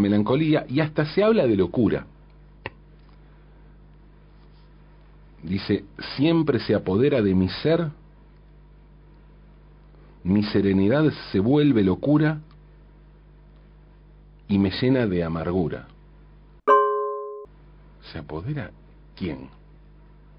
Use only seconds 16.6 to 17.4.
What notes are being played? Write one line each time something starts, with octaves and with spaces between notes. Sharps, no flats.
G#4 C#5 C6